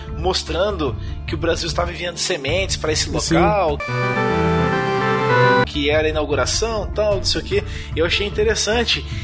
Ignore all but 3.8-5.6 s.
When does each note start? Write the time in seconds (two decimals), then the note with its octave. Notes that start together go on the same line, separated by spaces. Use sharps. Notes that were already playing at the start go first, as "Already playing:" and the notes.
Already playing: D5
3.88 B2
4.02 G3
4.16 G3 A4
4.30 E2
4.45 G3
4.59 C3
4.72 C3 G4
4.87 G3
5.01 C3 A4
5.15 C3 A4
5.29 B2 B4
5.43 G3